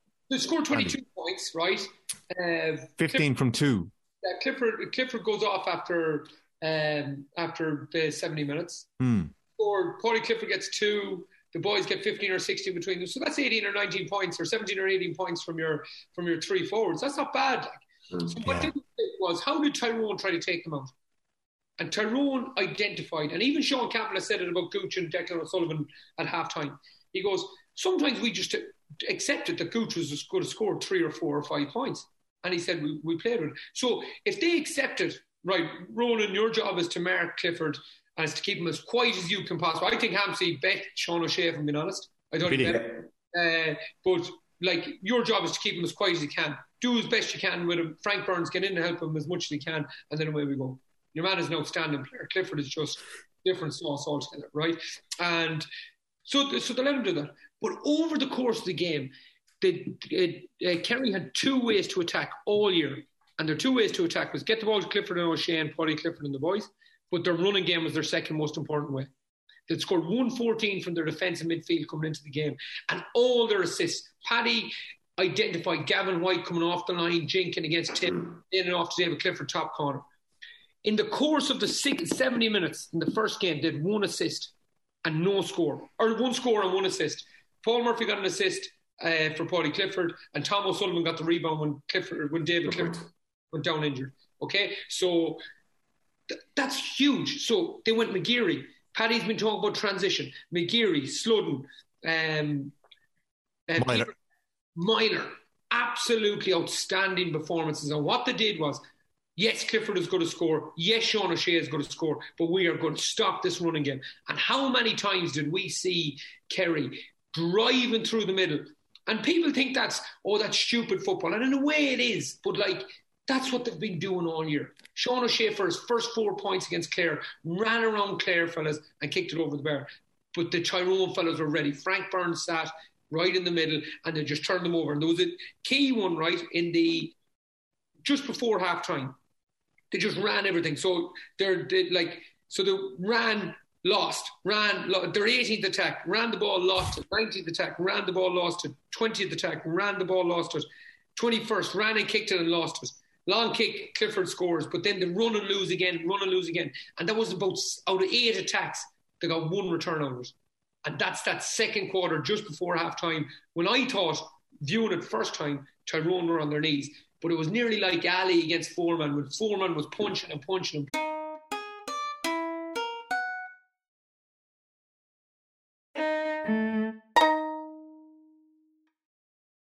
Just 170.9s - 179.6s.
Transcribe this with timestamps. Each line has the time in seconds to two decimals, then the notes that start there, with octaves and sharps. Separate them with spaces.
170.94 D#4
171.52 G#4
171.88 D5
172.24 E4
172.76 A#4
173.11 F#5
175.95 D#4
176.43 A3
177.16 D#4 A#5